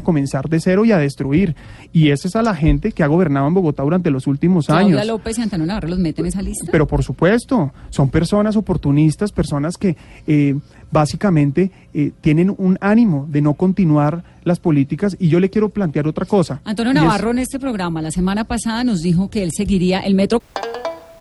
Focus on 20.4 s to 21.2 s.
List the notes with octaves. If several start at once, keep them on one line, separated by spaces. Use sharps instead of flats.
G3
A#3
B3
E4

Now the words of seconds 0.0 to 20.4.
comenzar de cero y a destruir. Y esa es a la gente que ha gobernado en Bogotá durante los últimos años. Claudia López y Antonio Navarro los meten en esa lista. Pero por supuesto, son personas oportunistas, personas que eh, básicamente eh, tienen un ánimo de no continuar las políticas y yo le quiero plantear otra cosa. Antonio Navarro en este programa la semana pasada nos dijo que él seguiría el metro